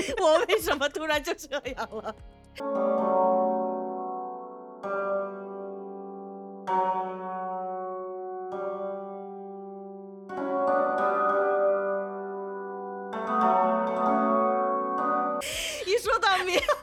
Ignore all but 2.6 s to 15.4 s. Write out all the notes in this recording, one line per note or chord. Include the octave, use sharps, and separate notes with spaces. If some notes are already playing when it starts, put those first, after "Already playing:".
Already playing: A3 C#4
G3 B3
F#3 A3
G3
F#3
G3
F#4
C#4 E4
B3 D4
G3 B3
G3
A3
B3
F#3 A3
A3
B3
A3 C#4
B3 D4